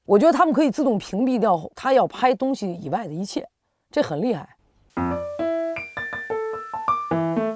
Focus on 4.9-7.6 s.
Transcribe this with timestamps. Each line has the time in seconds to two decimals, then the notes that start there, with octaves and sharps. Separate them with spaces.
4.97 F2
5.11 D5
5.39 E4
5.76 D7
5.97 A6
6.13 A6
6.30 A4
6.53 E6
6.74 A5
6.88 D6
7.11 E3
7.36 A3